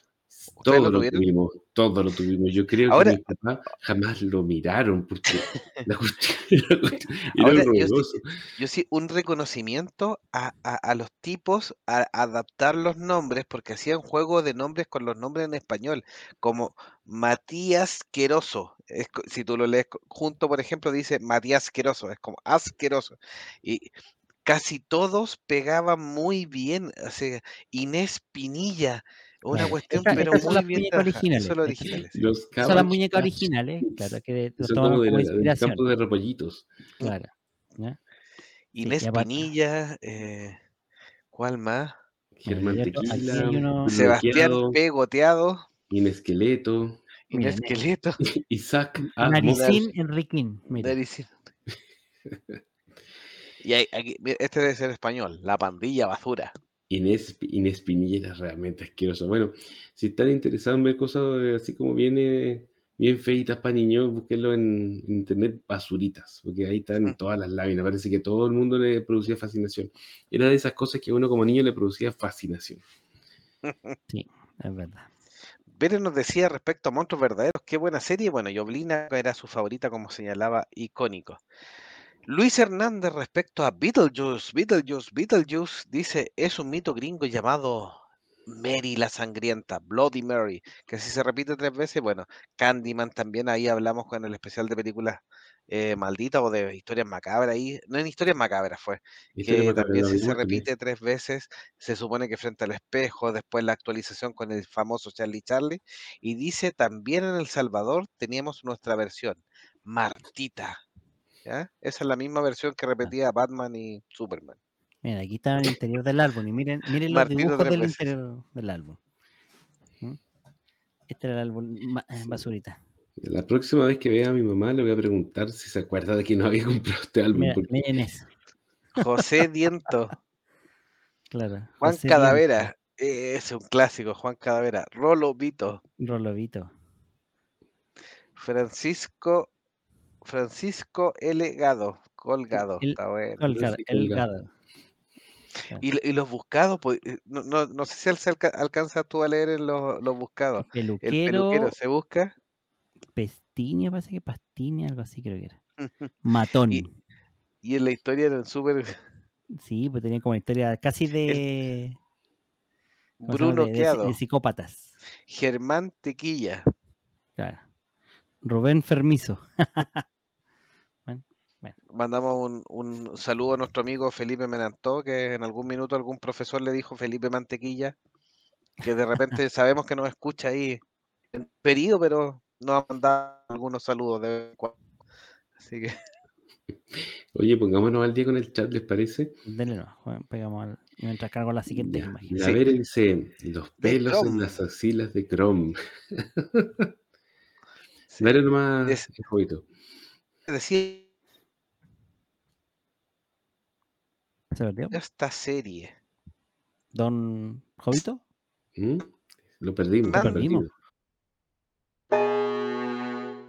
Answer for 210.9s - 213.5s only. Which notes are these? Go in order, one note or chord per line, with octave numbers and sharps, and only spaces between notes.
B2 G#4 D#5 A5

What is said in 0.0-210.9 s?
Todo lo lo, tuvimos, todo lo tuvimos. Yo creo Ahora- que mis papás jamás lo miraron porque la cuestión era, era Ahora, yo sí-. Yo sí, un reconocimiento a, a- a los tipos a adaptar los nombres, porque hacían juego de nombres con los nombres en español, como Matías Queroso. Es si tú lo lees junto, por ejemplo, dice Matías Queroso, es como asqueroso. Y casi todos pegaban muy bien. O sea, Inés Pinilla, una cuestión, Esta- pero estas son muy las bien originales. Son originales. sí. Los Son las muñecas originales, claro, que los son tomaron como de inspiración. campo de repollitos. Claro. ¿ya? Inés aparte- Pinilla, eh, ¿cuál más? Germán Tequila, uno- Sebastián Bloqueado, Pegoteado, Inesqueleto, Inés Mira, Esqueleto. Isaac Asmo. Naricín Enriquín. Naricín. Y hay- aquí- este debe ser español, la pandilla basura. Inés, Inés Pinilla era realmente asqueroso. Bueno, si están interesados en ver cosas así como viene bien feitas para niños, búsquenlo en internet basuritas, porque ahí están todas las láminas. Parece que todo el mundo le producía fascinación. Era de esas cosas que a uno como niño le producía fascinación. Sí, es verdad. Vélez nos decía respecto a Monstruos Verdaderos, qué buena serie. Bueno, Yoblina era su favorita, como señalaba, icónico. Luis Hernández respecto a Beetlejuice, Beetlejuice, Beetlejuice, dice, es un mito gringo llamado Mary la Sangrienta, Bloody Mary, que si se repite tres veces, bueno, Candyman también, ahí hablamos con el especial de películas eh, malditas o de historias macabras, ahí, no en historias macabras fue, Historia que macabra, también si se repite tres veces, se supone que frente al espejo, después la actualización con el famoso Charlie Charlie, y dice también en El Salvador teníamos nuestra versión, Martita. ¿Ya? Esa es la misma versión que repetía Batman y Superman. Mira, aquí está el interior del álbum y miren, miren los dibujos del veces. interior del álbum. Este era el álbum eh, basurita. La próxima vez que vea a mi mamá le voy a preguntar si se acuerda de que no había comprado este álbum. Mira, porque miren eso. José Diento, Claro. Juan José Cadavera, eh, es un clásico, Juan Cadavera, Rolo Vito, Diego, Rolovito. Francisco, Francisco L. Gado, Colgado, El- está bueno. Colgado, sí, el colgado. gado. Y, y los buscados, pues, eh, no, no, no sé si alca- alca- alcanzas tú a leer en los, los buscados. El Peluquero, peluquero se busca. Pestiña, parece que Pastiña, algo así creo que era. Matón. Y- Y en la historia eran súper Sí, pues tenía como historia casi de. Bruno de, de- Queado, de psicópatas. Germán Tequilla. Claro. Rubén Fermizo. Bueno. Mandamos un, un saludo a nuestro amigo Felipe Menantó, que en algún minuto algún profesor le dijo Felipe Mantequilla, que de repente sabemos que nos escucha ahí en periodo, pero nos ha mandado algunos saludos de vez en cuando. Así que Oye, pongámonos al día con el chat, ¿les parece? Denle no, bueno, pegamos al, mientras cargo la siguiente Ya, imagen. La Sí. Vera dice, los pelos en las axilas de Chrome. sí. Dale nomás, Es- el jueguito. decía ¿Se perdió? esta serie. Don Jovito, ¿Mm? Lo perdimos. Lo perdimos.